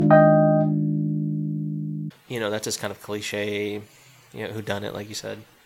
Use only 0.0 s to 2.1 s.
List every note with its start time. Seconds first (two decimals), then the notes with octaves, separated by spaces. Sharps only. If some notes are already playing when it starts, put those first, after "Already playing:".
Already playing: D#3 G#3 D4 F4
0.11 D#5 G5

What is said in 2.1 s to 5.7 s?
you know, that's just kind of cliche, you know, who done it, like you said.